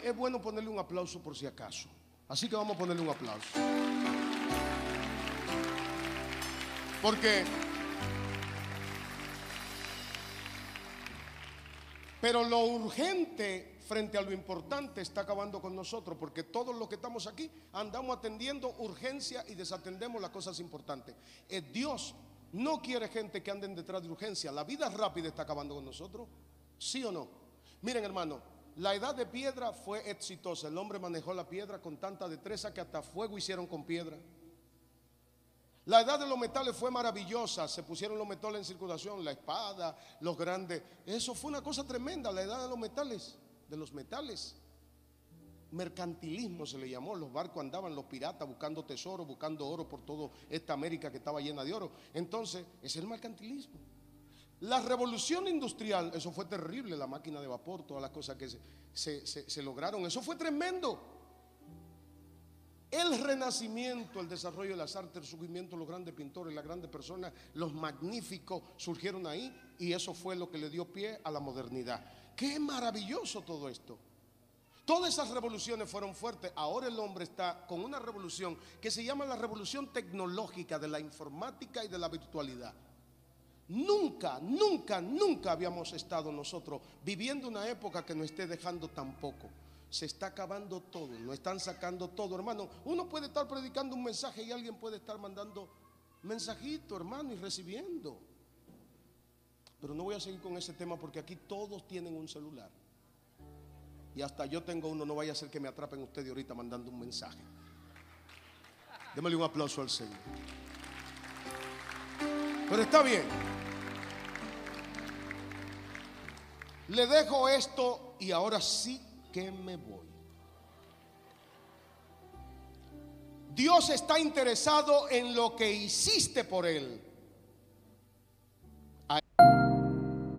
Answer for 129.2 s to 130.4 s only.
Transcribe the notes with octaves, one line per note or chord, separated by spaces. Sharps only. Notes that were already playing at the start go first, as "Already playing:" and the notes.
C2 C3 D#3 A#3 F5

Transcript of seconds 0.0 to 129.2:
es bueno ponerle un aplauso por si acaso. Así que vamos a ponerle un aplauso. Porque... Pero lo urgente frente a lo importante está acabando con nosotros, porque todos los que estamos aquí andamos atendiendo urgencia y desatendemos las cosas importantes. Eh, Dios no quiere gente que anden detrás de urgencia. La vida rápida está acabando con nosotros. ¿Sí o no? Miren hermano, la edad de piedra fue exitosa. El hombre manejó la piedra con tanta destreza que hasta fuego hicieron con piedra. La edad de los metales fue maravillosa. Se pusieron los metales en circulación, la espada, los grandes. Eso fue una cosa tremenda, la edad de los metales, de los metales. Mercantilismo se le llamó. Los barcos andaban, los piratas, buscando tesoro, buscando oro por toda esta América que estaba llena de oro. Entonces, es el mercantilismo. La revolución industrial, eso fue terrible, la máquina de vapor, todas las cosas que se, lograron, eso fue tremendo. El renacimiento, el desarrollo de las artes, el surgimiento los grandes pintores, las grandes personas, los magníficos surgieron ahí y eso fue lo que le dio pie a la modernidad. Qué maravilloso todo esto. Todas esas revoluciones fueron fuertes. Ahora el hombre está con una revolución que se llama la revolución tecnológica de la informática y de la virtualidad. Nunca, nunca, nunca habíamos estado nosotros viviendo una época que nos esté dejando tan poco. Se está acabando todo, nos están sacando todo, hermano. Uno puede estar predicando un mensaje y alguien puede estar mandando mensajito, hermano, y recibiendo. Pero no voy a seguir con ese tema porque aquí todos tienen un celular. Y hasta yo tengo uno, no vaya a ser que me atrapen ustedes ahorita mandando un mensaje. Démosle un aplauso al Señor. Pero está bien. Le dejo esto y ahora sí que me voy. Dios está interesado en lo que hiciste por Él. A